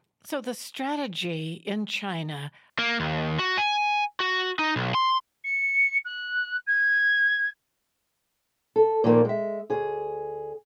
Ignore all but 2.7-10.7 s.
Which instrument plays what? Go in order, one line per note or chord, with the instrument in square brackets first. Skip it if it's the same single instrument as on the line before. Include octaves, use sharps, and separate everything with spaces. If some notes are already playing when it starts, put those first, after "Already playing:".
[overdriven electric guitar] A#3
D#2
F#4
G#5
F#4
D#4
B1
C6
[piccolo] C#7
F#6
G#6
[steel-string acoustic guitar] A4
A#2 D#3 F3 A#3 F4
G#3 E5
D2 G#4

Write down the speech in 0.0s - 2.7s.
So the strategy in China